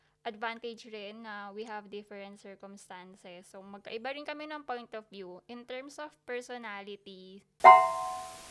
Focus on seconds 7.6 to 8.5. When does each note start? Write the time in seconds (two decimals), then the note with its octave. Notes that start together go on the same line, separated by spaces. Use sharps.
7.64 E5 F#5 A#5 C6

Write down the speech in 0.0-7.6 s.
advantage rin na we have different circumstances. So, magkaiba rin kami ng point of view. In terms of personality,